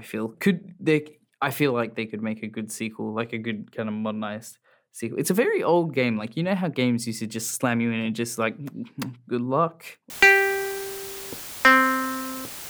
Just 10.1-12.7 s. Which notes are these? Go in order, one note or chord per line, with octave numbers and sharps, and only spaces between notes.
G4
C4